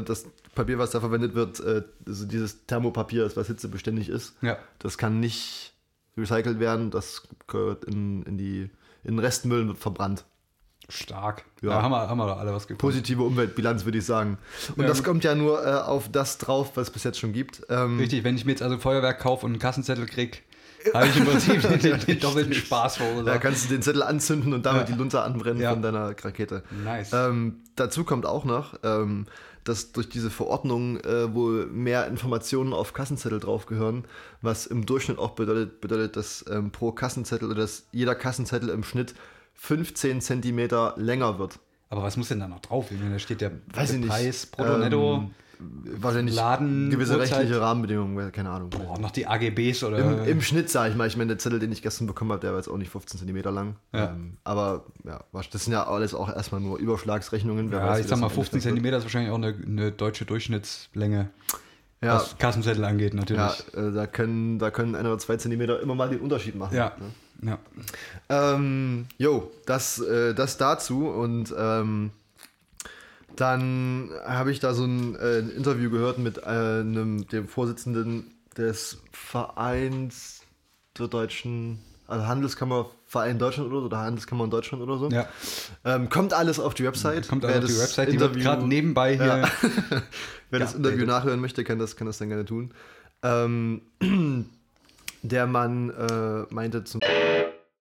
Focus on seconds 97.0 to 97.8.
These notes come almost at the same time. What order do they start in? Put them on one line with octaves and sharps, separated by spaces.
D5 B4 G#4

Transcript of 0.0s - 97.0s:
das Papier, was da verwendet wird, äh, also dieses Thermopapier ist, was hitzebeständig ist. Ja. Das kann nicht recycelt werden, das gehört in, in, die, in den Restmüll und wird verbrannt. Stark. Ja. Ja, haben, wir, haben wir doch alle was gefunden. Positive Umweltbilanz, würde ich sagen. Und Ja, das kommt ja nur äh, auf das drauf, was es bis jetzt schon gibt. Ähm, Richtig, wenn ich mir jetzt also Feuerwerk kaufe und einen Kassenzettel krieg, habe ich im Prinzip den, den, den doppelten Spaß Da verursacht. kannst du den Zettel anzünden und damit die Lunte anbrennen von deiner Rakete. Nice. Ähm, dazu kommt auch noch, ähm, dass durch diese Verordnung äh, wohl mehr Informationen auf Kassenzettel draufgehören, was im Durchschnitt auch bedeutet, bedeutet dass ähm, pro Kassenzettel oder dass jeder Kassenzettel im Schnitt 15 Zentimeter länger wird. Aber was muss denn da noch drauf? Ich meine, Da steht der, Weiß der ich nicht. Preis, Brutto, Netto, Ähm, wahrscheinlich Laden, gewisse Uhrzeit. rechtliche Rahmenbedingungen, keine Ahnung. boah, noch die AGBs oder... Im, Im Schnitt sage ich mal, ich meine, der Zettel, den ich gestern bekommen habe, der war jetzt auch nicht 15 Zentimeter lang. Ja. Ähm, aber ja, das sind ja alles auch erstmal nur Überschlagsrechnungen. Wer ja, weiß, ich sag mal, im 15 Endeffekt wird. Zentimeter ist wahrscheinlich auch eine, eine deutsche Durchschnittslänge, Ja, was Kassenzettel angeht, natürlich. ja äh, da, können, da können ein oder zwei Zentimeter immer mal den Unterschied machen. Ja. Ne? Ja. Ähm, jo, das, äh, das dazu und ähm, dann habe ich da so ein, äh, ein Interview gehört mit äh, einem, dem Vorsitzenden des Vereins der deutschen, also Handelskammerverein Deutschland oder so, oder Handelskammer in Deutschland oder so. ja. Ähm, kommt alles auf die Website. Kommt also auf die das Website, die Interview- gerade nebenbei hier... Ja. Wer das geupdatet. Interview nachhören möchte, kann das, kann das dann gerne tun. Ähm, der Mann äh, meinte zum